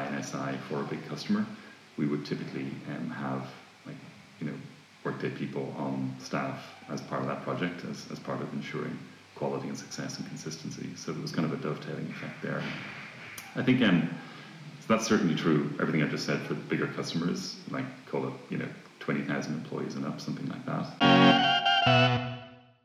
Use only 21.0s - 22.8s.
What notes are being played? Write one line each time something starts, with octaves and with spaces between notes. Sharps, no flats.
C#3 F#3 A#3 C#4 F5 G5
F5 G5
F#5
F5 G5
F5 G5
F5
B2 E5 F#5